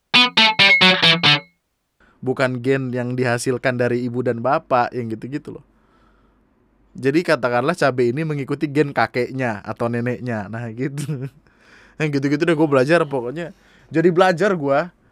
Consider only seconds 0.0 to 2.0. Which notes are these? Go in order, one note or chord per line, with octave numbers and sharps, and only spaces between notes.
B3
A3
G3
F#3
E3
D3